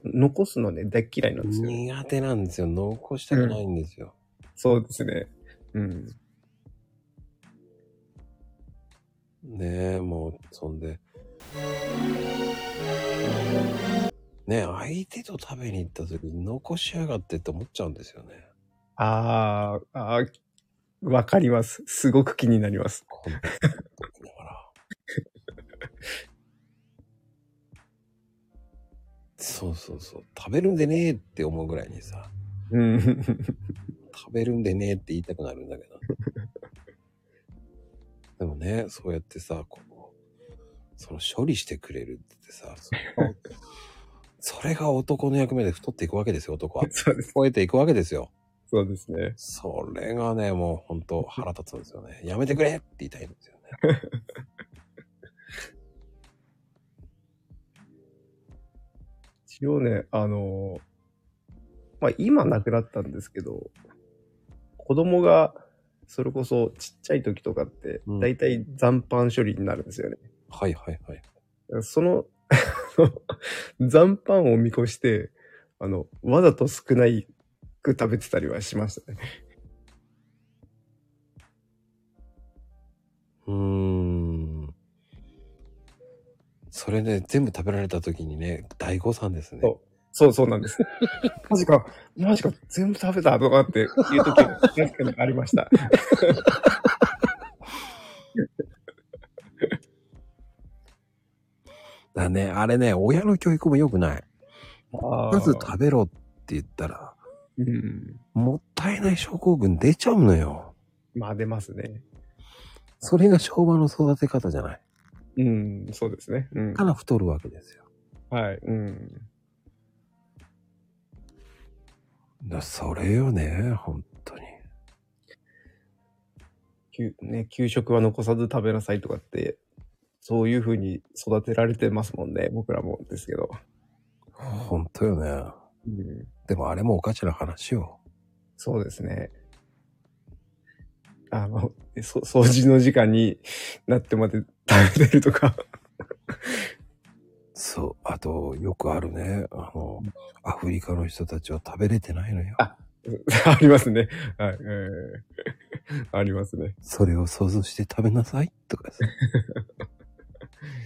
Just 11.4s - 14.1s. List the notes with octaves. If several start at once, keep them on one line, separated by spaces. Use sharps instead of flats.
D3 C#5 B6
A#3 C4 F#4
A#4 F#5 A#5
D#3 G#4 C#5 E5 G6 B6
A2 F#3 B3 G4 D5
F#3 G#3 A#3 F5 G6 A#6